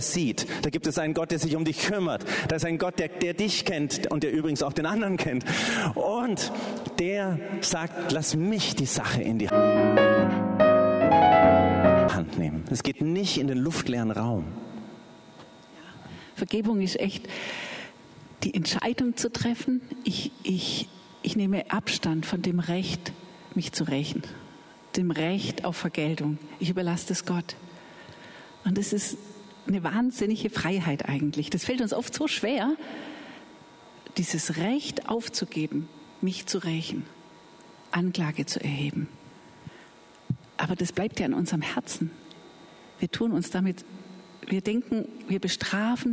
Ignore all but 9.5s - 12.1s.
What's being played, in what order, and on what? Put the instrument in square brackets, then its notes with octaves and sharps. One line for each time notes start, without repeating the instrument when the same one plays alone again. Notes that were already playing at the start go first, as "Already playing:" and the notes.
Already playing: [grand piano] A2 G#3 D#4 F#4 [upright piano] D#5
[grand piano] A2 G#3 D#4 F#4
[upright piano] C#5
[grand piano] G#2 F#3 C4 F#4
[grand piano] G#2 F#3 C4 F#4 [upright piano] D#5
[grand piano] F#2 D#3 A3 C4 [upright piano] E5
[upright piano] G#5
F#5
E5
[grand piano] F#2 D#3 A3 C4
[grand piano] C3 F#3 [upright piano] D#5